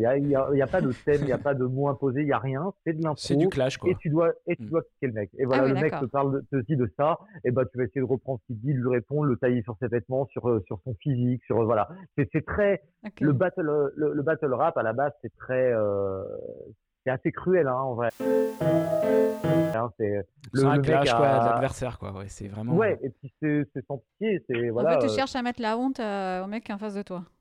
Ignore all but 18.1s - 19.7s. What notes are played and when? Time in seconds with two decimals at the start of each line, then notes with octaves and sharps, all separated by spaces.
18.20 A3 C4
18.60 E3 D#5
18.74 E5
18.87 D#5
19.02 A3 C4
19.44 E3 D#5